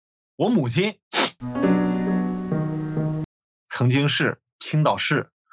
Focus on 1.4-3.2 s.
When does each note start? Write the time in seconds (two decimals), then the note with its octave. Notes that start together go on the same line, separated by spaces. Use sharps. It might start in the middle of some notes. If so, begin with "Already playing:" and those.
Already playing: B2
1.55 C#4
1.63 F#3 D4
2.07 F#3
2.52 D#3
2.97 D#3